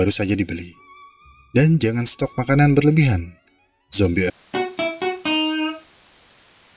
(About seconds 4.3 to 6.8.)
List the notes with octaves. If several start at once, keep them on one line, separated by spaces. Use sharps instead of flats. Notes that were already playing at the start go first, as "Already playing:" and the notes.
F#4
E4
F#4
D#4